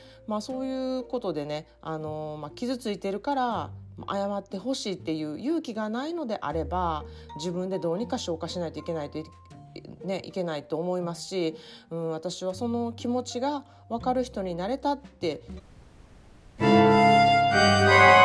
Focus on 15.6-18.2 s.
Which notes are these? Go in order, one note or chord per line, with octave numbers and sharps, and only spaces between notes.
G#2 C#3 E4 A4 F5
F5
G2 G4 D#5 F#5 G6
C#5 F#5 G#5 B5 C6 D#6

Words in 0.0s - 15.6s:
まあ、そういうことでね、あのまあ、傷ついてるから謝ってほしいっていう勇気がないのであれば自分でどうにか消化しないといけないとね、いけないと思いますし、うん、私はその気持ちが分かる人になれたって